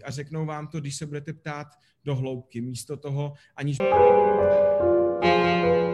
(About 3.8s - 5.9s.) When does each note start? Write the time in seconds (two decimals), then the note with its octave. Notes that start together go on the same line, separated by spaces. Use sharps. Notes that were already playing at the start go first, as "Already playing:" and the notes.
Already playing: G3 C5
3.92 G#4
3.97 B4
4.39 D5
4.80 F4
5.22 F3 G#4
5.42 G#4
5.63 B4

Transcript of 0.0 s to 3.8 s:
a řeknou vám to, když se budete ptát do hloubky, místo toho, aniž